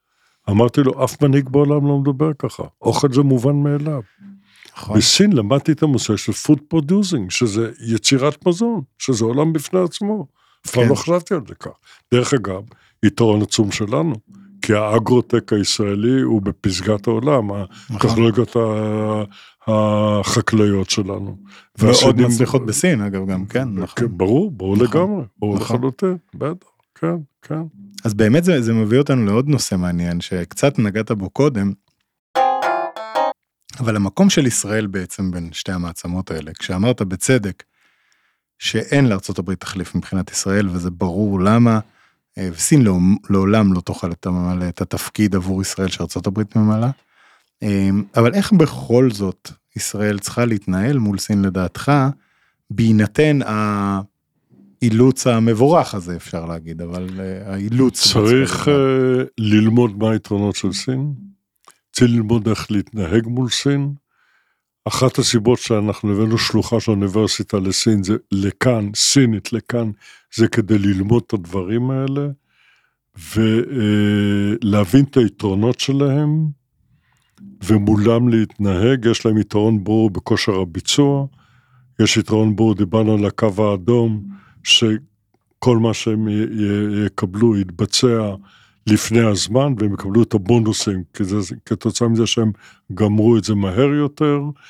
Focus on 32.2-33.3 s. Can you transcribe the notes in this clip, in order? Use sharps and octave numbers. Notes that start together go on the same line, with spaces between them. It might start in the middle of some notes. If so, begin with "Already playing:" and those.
B3 C4 G4 G#4
E3 F#3 G3 F4
A3
C4 C#4 D#4